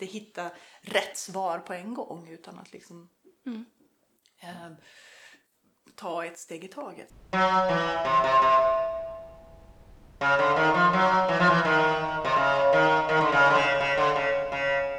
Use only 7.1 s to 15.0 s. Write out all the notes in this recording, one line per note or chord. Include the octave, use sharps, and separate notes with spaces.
F#3
E3
C3
C3
C3
C#3
D3
D#3
F3
F#3
E3
F3
E3
D#3
C3
C#3
D#3
D#3
D3
C#3
D3
C#3
C#3
D3
C#3
C#3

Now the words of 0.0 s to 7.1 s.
hitta rätt svar på en gång utan att liksom mm. eh, ta ett steg i taget.